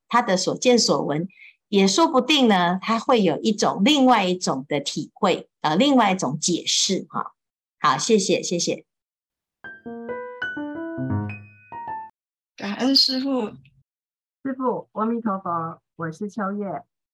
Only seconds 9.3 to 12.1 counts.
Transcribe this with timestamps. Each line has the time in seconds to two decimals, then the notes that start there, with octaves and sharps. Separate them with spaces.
9.64 G6
9.86 A#3
10.09 B4
10.42 F#6
10.57 D4
10.75 E4
10.97 C3
11.10 G#2
11.29 D#7
11.72 A#5
11.88 A5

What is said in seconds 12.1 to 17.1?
感恩师傅，师傅，阿弥陀佛，我是秋月，